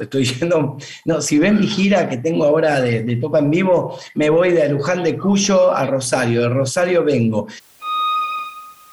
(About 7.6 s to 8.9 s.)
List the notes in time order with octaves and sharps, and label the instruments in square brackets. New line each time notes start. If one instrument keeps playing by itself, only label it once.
[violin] D#6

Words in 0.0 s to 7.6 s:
Estoy yendo. No, si ven mi gira que tengo ahora de, de Topa en Vivo, me voy de Luján de Cuyo a Rosario. De Rosario vengo.